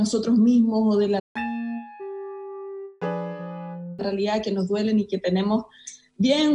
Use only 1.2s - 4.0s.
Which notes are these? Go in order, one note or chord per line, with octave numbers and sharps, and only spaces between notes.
A#3 G#5 A6 E7
G4
F3 D4 G#4 B4
F3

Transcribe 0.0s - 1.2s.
nosotros mismos o de la